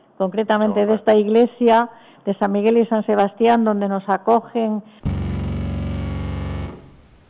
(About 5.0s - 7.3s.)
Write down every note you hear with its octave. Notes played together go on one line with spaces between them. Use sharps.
C#2 F#2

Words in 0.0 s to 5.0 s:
concretamente de esta iglesia de San Miguel y San Sebastián, donde nos acogen